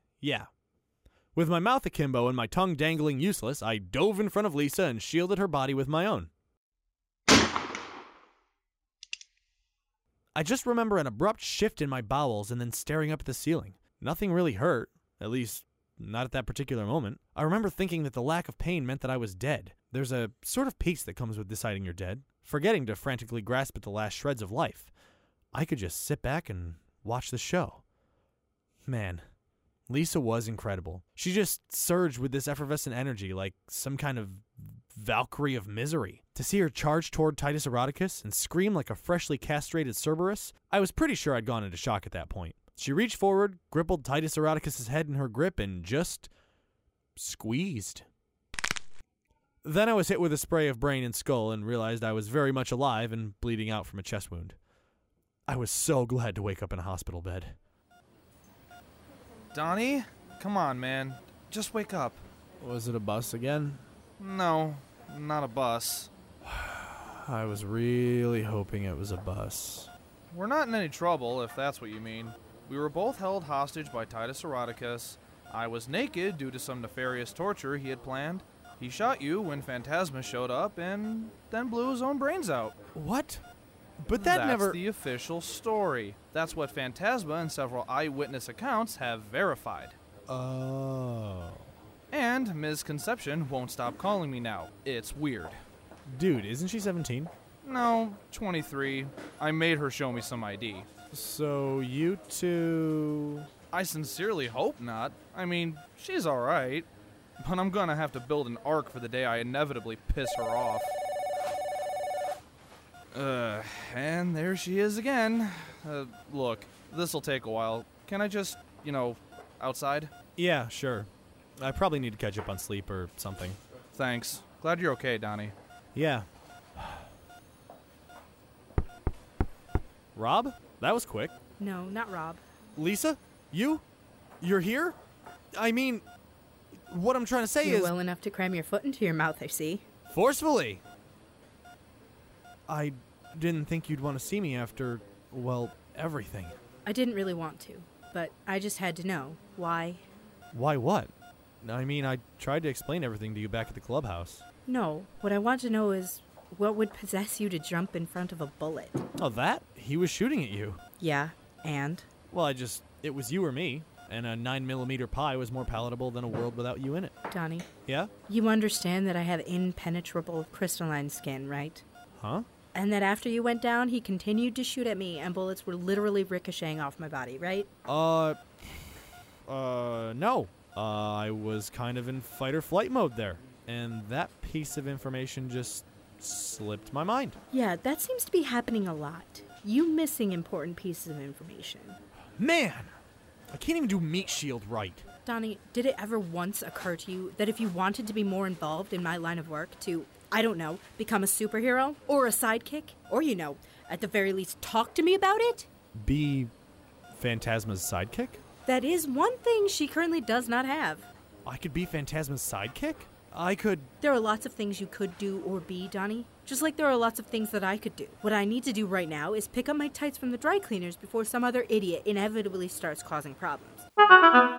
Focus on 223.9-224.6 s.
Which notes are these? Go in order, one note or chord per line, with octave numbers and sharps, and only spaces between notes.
G#4
F#4
E4
B3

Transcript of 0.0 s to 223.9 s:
yeah. With my mouth akimbo and my tongue dangling useless, I dove in front of Lisa and shielded her body with my own. I just remember an abrupt shift in my bowels and then staring up at the ceiling. Nothing really hurt, at least not at that particular moment. I remember thinking that the lack of pain meant that I was dead. There's a sort of peace that comes with deciding you're dead, forgetting to frantically grasp at the last shreds of life. I could just sit back and watch the show. Man, Lisa was incredible. She just surged with this effervescent energy like some kind of Valkyrie of misery. To see her charge toward Titus Eroticus and scream like a freshly castrated Cerberus, I was pretty sure I'd gone into shock at that point. She reached forward, grippled Titus Eroticus's head in her grip, and just squeezed. Then I was hit with a spray of brain and skull and realized I was very much alive and bleeding out from a chest wound. I was so glad to wake up in a hospital bed. Donnie, come on, man. Just wake up. Was it a bus again? No, not a bus. I was really hoping it was a bus. We're not in any trouble, if that's what you mean. We were both held hostage by Titus Eroticus. I was naked due to some nefarious torture he had planned. He shot you when Phantasma showed up and then blew his own brains out. What? But that That's never. the official story. That's what Phantasma and several eyewitness accounts have verified. Oh. And Ms. Conception won't stop calling me now. It's weird. Dude, isn't she 17? No, 23. I made her show me some ID. So you two. I sincerely hope not. I mean, she's alright. But I'm gonna have to build an ark for the day I inevitably piss her off. Uh, and there she is again. Uh, look, this'll take a while. Can I just, you know, outside? Yeah, sure. I probably need to catch up on sleep or something. Thanks. Glad you're okay, Donnie. Yeah. Rob? That was quick. No, not Rob. Lisa? You? You're here? I mean, what I'm trying to say You're is. well enough to cram your foot into your mouth, I see. Forcefully! I didn't think you'd want to see me after, well, everything. I didn't really want to, but I just had to know. Why? Why what? I mean, I tried to explain everything to you back at the clubhouse. No, what I want to know is what would possess you to jump in front of a bullet? Oh, that? He was shooting at you. Yeah, and? Well, I just. It was you or me, and a 9mm pie was more palatable than a world without you in it. Donnie, Yeah? you understand that I have impenetrable crystalline skin, right? Huh? And that after you went down, he continued to shoot at me, and bullets were literally ricocheting off my body, right? Uh. Uh, no. Uh, I was kind of in fight or flight mode there. And that piece of information just slipped my mind. Yeah, that seems to be happening a lot. You missing important pieces of information. Man! I can't even do Meat Shield right. Donnie, did it ever once occur to you that if you wanted to be more involved in my line of work, to, I don't know, become a superhero? Or a sidekick? Or, you know, at the very least, talk to me about it? Be Phantasma's sidekick? That is one thing she currently does not have. I could be Phantasma's sidekick? I could. There are lots of things you could do or be, Donnie. Just like there are lots of things that I could do. What I need to do right now is pick up my tights from the dry cleaners before some other idiot inevitably starts causing problems.